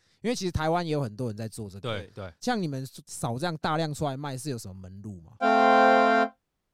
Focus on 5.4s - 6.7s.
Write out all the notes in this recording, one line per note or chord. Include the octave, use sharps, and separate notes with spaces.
A3 C4 C5 F5 G5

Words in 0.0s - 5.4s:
因为其实台湾也有很多人在做这个。对对。像你们少这样大量出来卖，是有什么门路吗？